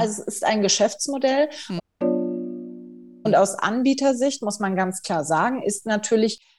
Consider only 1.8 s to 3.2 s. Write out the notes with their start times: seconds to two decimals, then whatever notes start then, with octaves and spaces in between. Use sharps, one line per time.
2.01 F#3 B3 D4 F4 C#5 D5